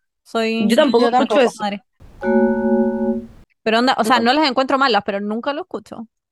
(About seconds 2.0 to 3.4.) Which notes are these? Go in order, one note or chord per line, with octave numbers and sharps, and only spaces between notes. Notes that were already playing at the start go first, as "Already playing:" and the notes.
A3 A#3 F#4 C#5 G#5